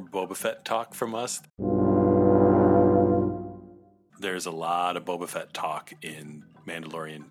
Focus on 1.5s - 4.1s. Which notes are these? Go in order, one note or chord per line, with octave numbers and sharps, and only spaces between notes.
B1 G2 F4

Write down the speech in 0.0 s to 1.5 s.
Boba Fett talk from us,